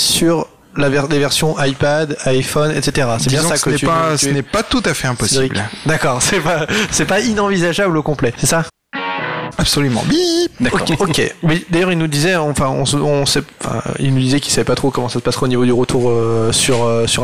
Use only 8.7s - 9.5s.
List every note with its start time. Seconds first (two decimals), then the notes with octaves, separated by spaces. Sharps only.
8.95 C#4 A#4
9.18 D#2 B2